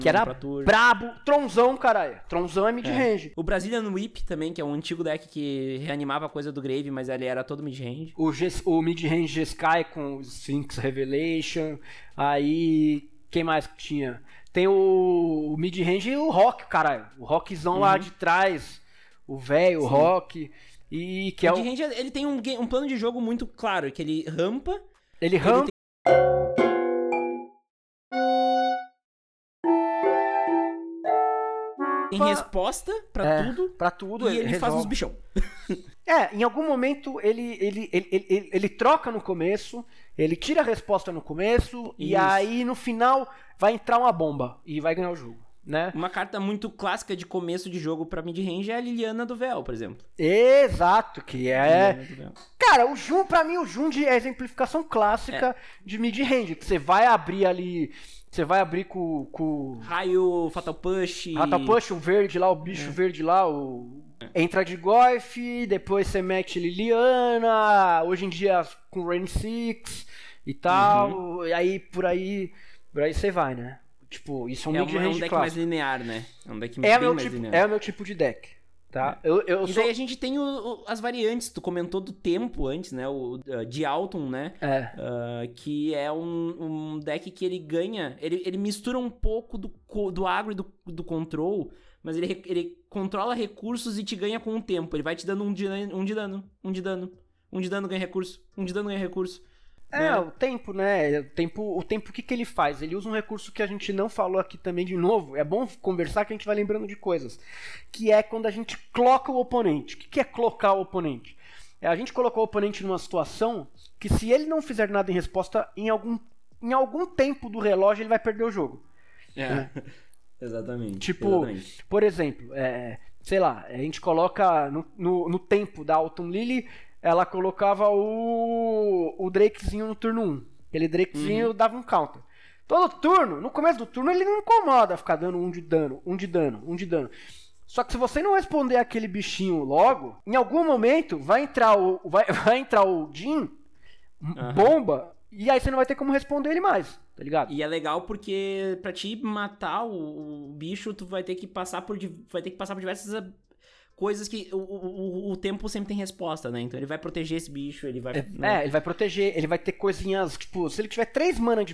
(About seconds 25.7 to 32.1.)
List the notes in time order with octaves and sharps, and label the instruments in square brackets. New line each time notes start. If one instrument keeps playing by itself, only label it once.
[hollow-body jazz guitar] C#2 F#4 F5 [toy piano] C5 C#5
[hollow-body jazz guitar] B3 F4 G#4 [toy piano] G4 B4
[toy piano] G#5
[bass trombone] C4 [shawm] F#5
[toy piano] E4 [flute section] E5 G5 A5
[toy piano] G4 C5
E4
[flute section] A4 [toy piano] D#5 F5 F#5
[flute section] C#4 D4 F#4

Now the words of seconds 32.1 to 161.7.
Ele tem resposta para é, tudo. Para tudo. E ele, ele faz uns bichão. é, em algum momento ele, ele, ele, ele, ele troca no começo, ele tira a resposta no começo, Isso. e aí no final vai entrar uma bomba e vai ganhar o jogo né? Uma carta muito clássica de começo de jogo para mid-range é a Liliana do Véu, por exemplo. Exato, que é... Cara, o Jun, pra mim, o Jun é a exemplificação clássica é. de mid-range, que você vai abrir ali... Você vai abrir com, com. Raio, Fatal Push. Fatal Push, o verde lá, o bicho é. verde lá, o. É. Entra de Goif, depois você mete Liliana, hoje em dia com Rain Six e tal. Uhum. E aí por aí. Por aí você vai, né? Tipo, isso é um é É um deck clássico. mais linear, né? É um deck é bem mais tipo, linear. É o meu tipo de deck. Tá? É. Eu, eu e sou... daí a gente tem o, o, as variantes, tu comentou do tempo antes, né? O uh, de Alton, né? É. Uh, que é um, um, deck que ele ganha. Ele, ele mistura um pouco do, do agro e do, do control, mas ele, ele controla recursos e te ganha com o tempo. Ele vai te dando um de, um de dano, um de dano, um de dano ganha recurso, um de dano ganha recurso. É, né? o tempo, né? O tempo, o tempo, o que, que ele faz? Ele usa um recurso que a gente não falou aqui também de novo. É bom conversar que a gente vai lembrando de coisas. Que é quando a gente cloca o oponente. O que, que é clocar o oponente? É, a gente colocou o oponente numa situação que se ele não fizer nada em resposta, em algum, em algum tempo do relógio ele vai perder o jogo. É. Né? exatamente. Tipo, exatamente. por exemplo, é, sei lá, a gente coloca no, no, no tempo da Autumn Lily, ela colocava o, o Drakezinho no turno 1. Aquele Drakezinho dava um counter. Todo turno, no começo do turno, ele não incomoda ficar dando um de dano, um de dano, um de dano. Só que se você não responder aquele bichinho logo, em algum momento vai entrar o vai, vai entrar o Jin, Aham. bomba, e aí você não vai ter como responder ele mais, tá ligado? E é legal porque pra te matar o, o bicho, tu vai ter que passar por vai ter que passar por diversas coisas que o, o, o tempo sempre tem resposta, né? Então ele vai proteger esse bicho, ele vai né? É, ele vai proteger, ele vai ter coisinhas, tipo, se ele tiver três mana de